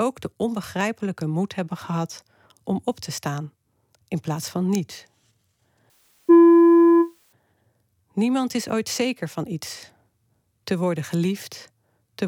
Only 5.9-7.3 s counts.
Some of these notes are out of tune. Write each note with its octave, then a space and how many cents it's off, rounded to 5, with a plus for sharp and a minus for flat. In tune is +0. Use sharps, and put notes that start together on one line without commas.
E4 +40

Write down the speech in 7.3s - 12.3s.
Niemand is ooit zeker van iets. Te worden geliefd, te